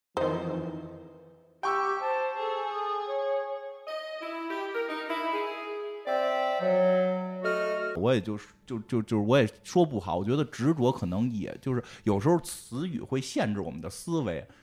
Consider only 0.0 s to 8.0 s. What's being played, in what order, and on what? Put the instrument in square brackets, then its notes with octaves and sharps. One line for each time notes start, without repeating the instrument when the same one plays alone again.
[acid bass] F2 [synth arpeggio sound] D#3 D#4 [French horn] E3 [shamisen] C5
[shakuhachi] G4 [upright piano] G5 C#6 E6
[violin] C5 [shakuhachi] A5
[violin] G#4 [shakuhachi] A4
[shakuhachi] D#6
C#5
[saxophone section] D#5
E4
G4
A#4
D#4
E4
G#4
[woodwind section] C4 D5 E5 G5
F#3
A3 F#4 D#5 F6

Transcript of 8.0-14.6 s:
我也就是就就就是我也说不好，我觉得执着可能也就是有时候词语会限制我们的思维。